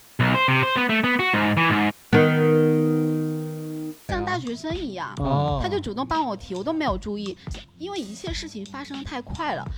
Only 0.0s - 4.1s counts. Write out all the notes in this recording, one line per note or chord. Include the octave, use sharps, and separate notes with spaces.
B1
C5
C3
C5
B3
A3
B3
F#4
G#2
E3
G#2
D#3 B3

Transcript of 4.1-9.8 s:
像大学生一样。哦，她就主动帮我提，我都没有注意，因为一切事情发生的太快了。